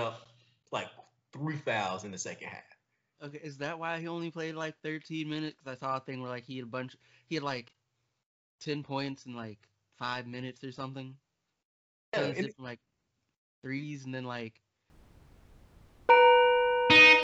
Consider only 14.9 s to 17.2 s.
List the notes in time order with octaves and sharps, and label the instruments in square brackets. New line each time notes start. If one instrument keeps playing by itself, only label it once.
[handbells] B4 A#5 D7
[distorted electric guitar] D#4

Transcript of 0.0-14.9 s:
up like three fouls in the second half. Okay, is that why he only played like 13 minutes? Because I saw a thing where like he had a bunch, he had like 10 points in like five minutes or something. Yeah, it from like threes, and then like